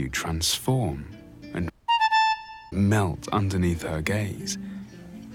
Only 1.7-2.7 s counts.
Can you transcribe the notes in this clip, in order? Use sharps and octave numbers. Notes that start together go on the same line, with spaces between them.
A#5
A5
A5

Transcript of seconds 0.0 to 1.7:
you transform and